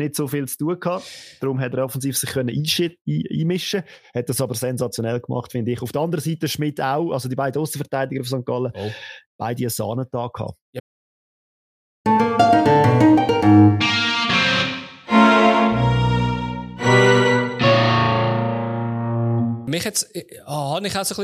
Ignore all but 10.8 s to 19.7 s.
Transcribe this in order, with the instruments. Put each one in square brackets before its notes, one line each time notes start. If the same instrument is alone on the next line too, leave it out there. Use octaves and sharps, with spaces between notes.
[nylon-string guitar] A3
A#3
F5
D#4
D3
B2
D#4
G5
A#4
G#2
[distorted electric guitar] A#3
F#3 C4
[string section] A3 C#4 F4 A#4
B1 A#4
B2 G3 A#4 B4 F#6 B6
[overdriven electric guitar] A#2 C#5